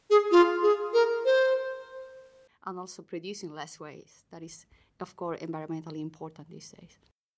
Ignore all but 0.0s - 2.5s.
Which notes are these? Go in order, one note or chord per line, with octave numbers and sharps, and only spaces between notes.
G#4
F4
G#4
A#4
C5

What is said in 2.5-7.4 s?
and also producing less waste. That is, of course, environmentally important these days.